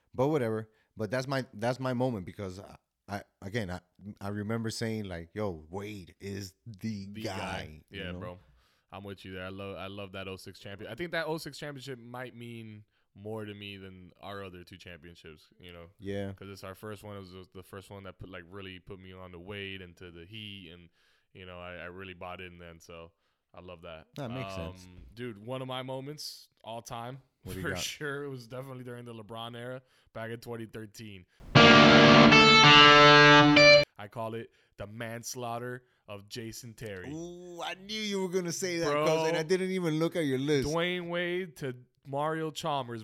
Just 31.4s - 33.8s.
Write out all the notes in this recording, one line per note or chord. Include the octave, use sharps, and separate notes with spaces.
D2 A#3
A4
D3
D5